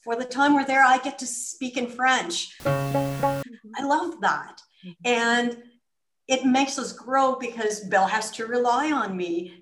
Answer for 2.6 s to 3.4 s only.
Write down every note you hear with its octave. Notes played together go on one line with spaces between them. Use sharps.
C#3 C#4
C#4
C#4